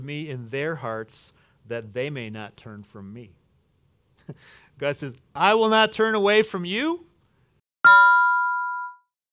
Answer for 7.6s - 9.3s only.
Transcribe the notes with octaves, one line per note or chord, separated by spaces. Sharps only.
B5 F6